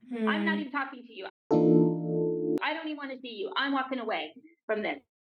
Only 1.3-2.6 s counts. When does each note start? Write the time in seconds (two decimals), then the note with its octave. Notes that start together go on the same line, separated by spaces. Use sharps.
1.51 E3 A#3 D4 D#4 F4 A4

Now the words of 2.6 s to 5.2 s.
I don't even want to see you. I'm walking away from this.